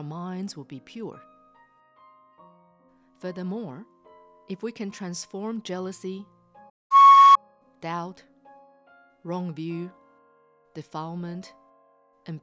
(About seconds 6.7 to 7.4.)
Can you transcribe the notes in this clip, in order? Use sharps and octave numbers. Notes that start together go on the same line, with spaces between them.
C#6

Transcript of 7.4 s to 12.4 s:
doubt, wrong view, defilement, and